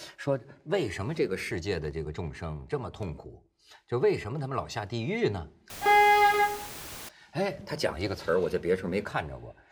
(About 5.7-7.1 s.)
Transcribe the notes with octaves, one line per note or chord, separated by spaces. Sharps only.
G#4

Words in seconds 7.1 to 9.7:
哎，他讲一个词儿，我在别处没看着过。